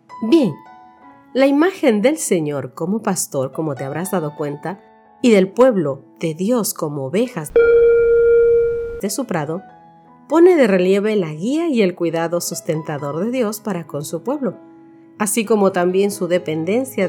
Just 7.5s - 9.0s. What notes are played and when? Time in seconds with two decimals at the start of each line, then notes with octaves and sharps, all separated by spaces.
7.56 A#4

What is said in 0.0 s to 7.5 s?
Bien, la imagen del Señor como pastor, como te habrás dado cuenta, y del pueblo de Dios como ovejas